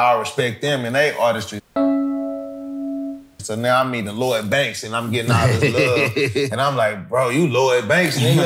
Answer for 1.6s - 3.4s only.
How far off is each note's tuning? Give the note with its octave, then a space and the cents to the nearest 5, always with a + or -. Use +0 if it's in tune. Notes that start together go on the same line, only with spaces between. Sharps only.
C#4 +0 E5 +0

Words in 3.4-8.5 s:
So now I'm meeting Lloyd Banks and I'm getting all this love. and I'm like, bro, you Lloyd Banks, nigga.